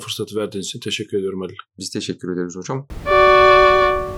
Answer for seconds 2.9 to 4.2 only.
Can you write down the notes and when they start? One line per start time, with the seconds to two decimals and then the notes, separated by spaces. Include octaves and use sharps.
3.08 F#4 D5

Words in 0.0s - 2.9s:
fırsatı verdiğiniz için teşekkür ediyorum Ali. Biz teşekkür ederiz hocam.